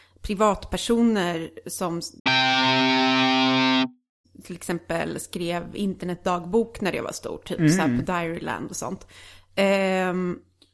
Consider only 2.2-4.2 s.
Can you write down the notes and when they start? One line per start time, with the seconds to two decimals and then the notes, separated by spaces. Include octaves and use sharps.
2.27 C3 G5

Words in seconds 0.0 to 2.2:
privatpersoner som